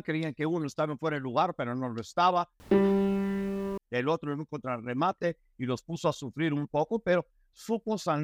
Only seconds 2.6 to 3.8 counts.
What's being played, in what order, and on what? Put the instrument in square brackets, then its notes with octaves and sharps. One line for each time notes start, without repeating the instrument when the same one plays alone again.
[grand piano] G3